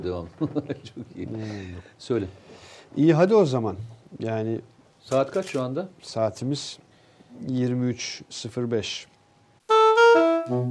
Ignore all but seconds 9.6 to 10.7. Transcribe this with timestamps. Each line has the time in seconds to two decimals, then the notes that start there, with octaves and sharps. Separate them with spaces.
9.70 A4
9.97 A#4
10.15 E4
10.49 B2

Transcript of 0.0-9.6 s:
devam. Çok iyi. Söyle. İyi hadi o zaman. Yani Saat kaç şu anda? saatimiz 23.05.